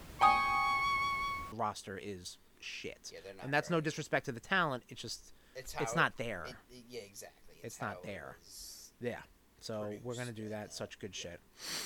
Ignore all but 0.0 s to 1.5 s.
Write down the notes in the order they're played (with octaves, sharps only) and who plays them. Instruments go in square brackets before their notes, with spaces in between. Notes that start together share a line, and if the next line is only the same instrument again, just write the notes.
[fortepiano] G5 G#5 D#6 [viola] C#6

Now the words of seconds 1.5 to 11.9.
the roster is shit. Yeah, they're not and that's no disrespect to the talent. It's just it's, it's not it- there. it- it- yeah, exactly. It's how not there. Yeah. So we're gonna do that. Such good shit.